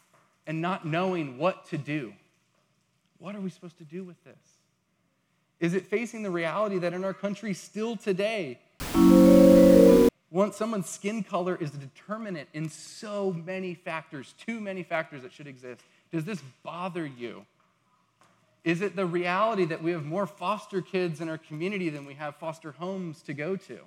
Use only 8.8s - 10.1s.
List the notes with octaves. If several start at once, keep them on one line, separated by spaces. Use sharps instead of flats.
F#3 A#3 C#4 E4
C5
C#5
C5
B4
A#4
B3 D4 F#4